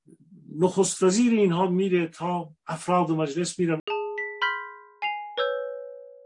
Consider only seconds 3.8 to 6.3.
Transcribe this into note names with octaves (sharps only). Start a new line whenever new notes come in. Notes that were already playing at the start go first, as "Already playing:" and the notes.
G#4 A5
B6
B5 C6 F6 G6 B6
G#5 C7 F7
B4 C#5 E6 G6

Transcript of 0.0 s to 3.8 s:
نخست وزیر اینها میره تا افراد مجلس میرن.